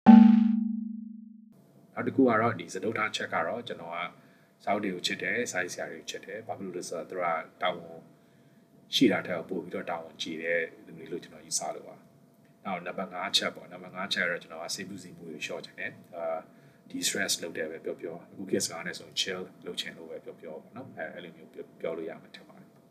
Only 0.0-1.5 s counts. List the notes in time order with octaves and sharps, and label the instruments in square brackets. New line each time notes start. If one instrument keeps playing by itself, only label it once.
[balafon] G#3 A#3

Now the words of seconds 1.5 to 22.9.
နောက်တစ်ခုကတော့ဒီစတုထချက်ကတော့ကျွန်တော်ကစာအုပ်တွေကိုချစ်တယ်စာရေးဆရာတွေကိုချစ်တယ်ဘာဖြစ်လို့လဲဆိုတော့သူကတောင်းဝန်ရှိတာတဲ့ပို့ပြီးတော့တောင်းဝန်ကြည့်တဲ့လူတွေလို့ကျွန်တော်ယူဆလို့ပါ နောက်နံပါတ်5ချက်ပေါ့နံပါတ်5ချက်ကတော့ကျွန်တော်ကစိတ်ပူစီမှုတွေရှော့ချင်တယ်အာ ဒီ stress လုပ်တယ်ပဲပြောပြောအခု case ကားနဲ့ဆိုရင် chill လုပ်ချင်လို့ပဲပြောပြောပေါ့နော်အဲအဲ့လိုမျိုးပြောလို့ရမှာထင်ပါတယ်